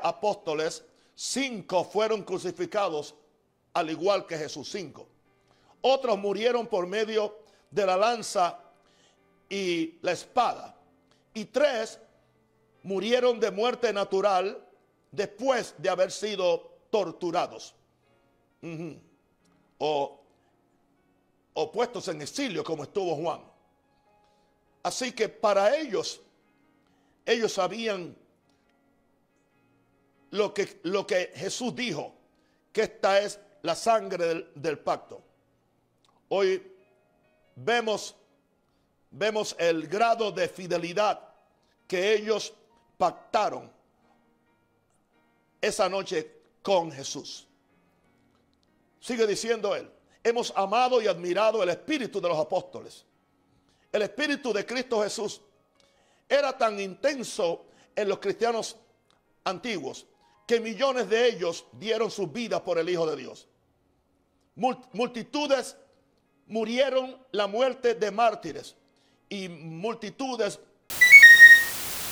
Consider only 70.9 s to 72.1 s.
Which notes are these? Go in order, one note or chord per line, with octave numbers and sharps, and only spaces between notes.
B6
C#7
A#6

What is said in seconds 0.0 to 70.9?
apóstoles, cinco fueron crucificados al igual que Jesús, cinco. Otros murieron por medio de la lanza y la espada. Y tres murieron de muerte natural después de haber sido torturados. o, o puestos en exilio como estuvo Juan. Así que para ellos, ellos sabían lo que, lo que Jesús dijo, que esta es la sangre del, del pacto. Hoy vemos, vemos el grado de fidelidad que ellos pactaron esa noche con Jesús. Sigue diciendo él, hemos amado y admirado el espíritu de los apóstoles. El espíritu de Cristo Jesús era tan intenso en los cristianos antiguos que millones de ellos dieron sus vidas por el Hijo de Dios. Multitudes murieron la muerte de mártires y multitudes